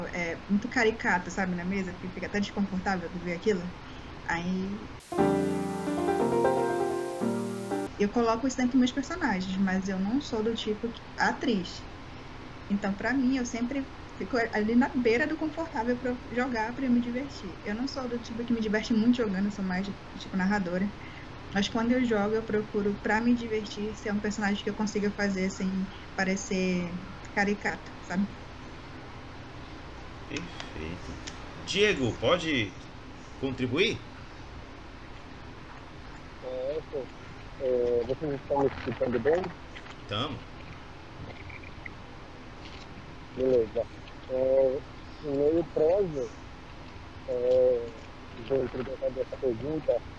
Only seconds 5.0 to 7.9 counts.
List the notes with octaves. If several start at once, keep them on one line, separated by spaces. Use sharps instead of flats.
F4
F2 D3 G3 D4 G4
D4
F4
G4
C3 F3 A#3 F4 A#4
F4 A#4
G4 C5
F4 A#4
F4
G4
F4
A#2 G3 A#3
D4 G4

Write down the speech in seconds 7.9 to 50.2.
eu coloco isso dentro dos meus personagens, mas eu não sou do tipo atriz. Então, para mim, eu sempre fico ali na beira do confortável para jogar, para me divertir. Eu não sou do tipo que me diverte muito jogando, eu sou mais tipo narradora. Mas quando eu jogo, eu procuro, para me divertir, ser um personagem que eu consiga fazer sem parecer caricato, sabe? Perfeito. Diego, pode contribuir? É, é, vocês estão me escutando bem? Estamos. Beleza. É, meio preso, é, dentro dessa pergunta,